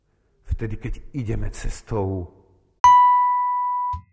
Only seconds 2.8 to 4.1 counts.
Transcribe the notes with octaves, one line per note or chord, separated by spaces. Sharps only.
B5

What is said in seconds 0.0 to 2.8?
vtedy, keď ideme cestou